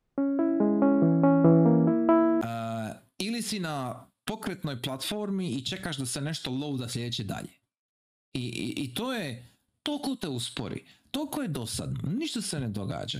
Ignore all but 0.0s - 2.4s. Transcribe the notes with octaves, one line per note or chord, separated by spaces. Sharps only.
C#4
E4
G#3
C#4
E3
C#4
E3
A#3
E4
E4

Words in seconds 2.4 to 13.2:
ili si na pokretnoj platformi i čekaš da se nešto loada sljedeće dalje. I, i, I to je, toliko te uspori, toliko je dosadno, ništa se ne događa.